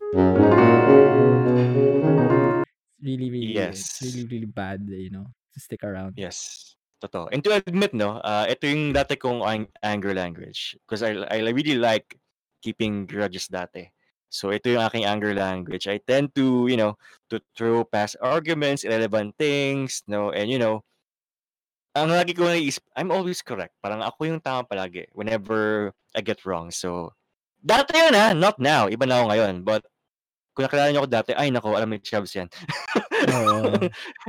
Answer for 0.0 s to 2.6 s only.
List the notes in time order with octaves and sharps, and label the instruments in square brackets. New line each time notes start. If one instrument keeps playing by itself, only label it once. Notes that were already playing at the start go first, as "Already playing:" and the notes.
Already playing: [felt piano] G#4
[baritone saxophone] F#2
[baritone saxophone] G#2 [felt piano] C#4
[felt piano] D#4
F4
[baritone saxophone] A#2 [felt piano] F#4
[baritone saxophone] C#3
B2
B2
C#3
C#3
D#3
[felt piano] C#4
[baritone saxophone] B2 [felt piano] D#4
[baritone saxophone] C#3 [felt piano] F4